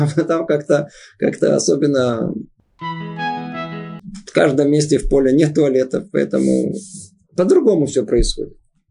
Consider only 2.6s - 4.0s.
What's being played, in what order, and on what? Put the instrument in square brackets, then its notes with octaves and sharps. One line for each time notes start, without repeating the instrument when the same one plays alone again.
[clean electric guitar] E3 [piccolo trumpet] B5
[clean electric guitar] G#3
[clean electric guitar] B3 [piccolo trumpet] G#5
[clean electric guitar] E3
[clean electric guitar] E3 [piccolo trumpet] E5
[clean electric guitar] G#3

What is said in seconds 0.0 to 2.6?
Там как-то как особенно